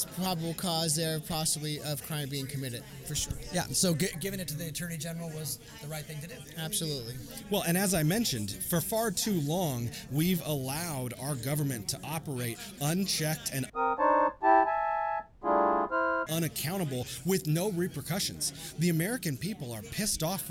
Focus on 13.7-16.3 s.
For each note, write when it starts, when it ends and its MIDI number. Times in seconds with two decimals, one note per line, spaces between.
13.76 13.93 60
13.76 13.93 70
13.76 13.93 87
13.99 14.27 62
13.99 14.27 63
13.99 14.27 72
13.99 14.27 73
13.99 14.27 81
14.43 14.63 64
14.43 14.63 67
14.43 14.63 81
14.66 15.19 76
14.66 15.19 80
14.66 15.19 81
15.44 15.84 55
15.44 15.84 57
15.44 15.84 62
15.44 15.84 64
15.44 15.84 65
15.44 15.84 68
15.91 16.22 64
15.91 16.22 72
15.91 16.22 89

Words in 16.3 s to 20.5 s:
unaccountable with no repercussions. The american people are pissed off